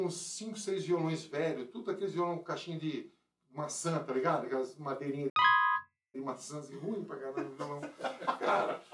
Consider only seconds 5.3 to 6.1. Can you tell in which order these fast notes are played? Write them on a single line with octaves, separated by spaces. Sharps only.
D#6 B5 C6 G#6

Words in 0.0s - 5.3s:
uns cinco, seis violões velhos, tudo aqueles violão com caixinha de maçã, tá ligado? Aquelas madeirinhas